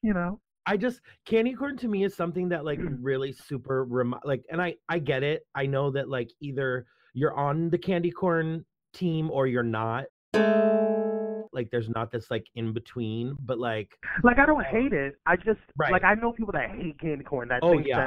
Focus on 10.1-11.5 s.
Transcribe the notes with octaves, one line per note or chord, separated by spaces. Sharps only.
G#3 A3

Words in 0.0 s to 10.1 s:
You know. I just candy corn to me is something that like really super remi- like and I I get it. I know that like either you're on the candy corn team or you're not.